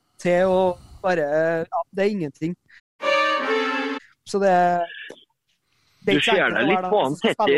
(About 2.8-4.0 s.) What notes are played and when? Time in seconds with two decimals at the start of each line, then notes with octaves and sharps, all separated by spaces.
3.03 D#4 C#5 D5
3.41 C4 C#4 G#4 A4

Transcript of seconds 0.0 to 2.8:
til å bare ja, Det er ingenting.